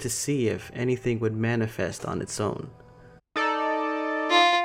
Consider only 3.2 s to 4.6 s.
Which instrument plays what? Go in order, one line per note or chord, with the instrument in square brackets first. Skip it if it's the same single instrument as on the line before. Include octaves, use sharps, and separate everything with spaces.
[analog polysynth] D#4 A4 D5
[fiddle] F4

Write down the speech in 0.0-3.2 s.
to see if anything would manifest on its own.